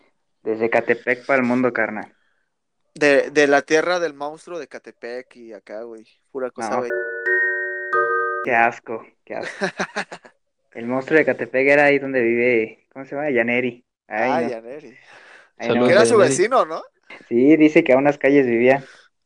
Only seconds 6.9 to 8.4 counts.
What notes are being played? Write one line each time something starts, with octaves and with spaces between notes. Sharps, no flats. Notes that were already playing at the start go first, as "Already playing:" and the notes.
Already playing: F#4 A#4 D5 F#6 A6
F#4 A#4 D5 G6 A#6
F#4 A#4 D5 D#6 G6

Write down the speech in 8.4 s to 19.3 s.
qué asco, qué asco. El monstruo de Catepec era ahí donde vive, ¿cómo se llama? Yaneri. Ay, no, Yaneri. no. Que era su vecino, ¿no? Sí, dice que a unas calles vivía.